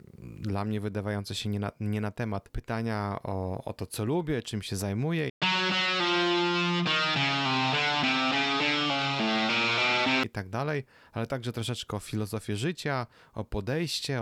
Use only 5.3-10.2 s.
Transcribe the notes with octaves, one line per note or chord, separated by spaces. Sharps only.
F#3
F#3
F3
D#3
C#3
C3
D3
C3
C#3
D3
C#3
A2
A#2
B2
C3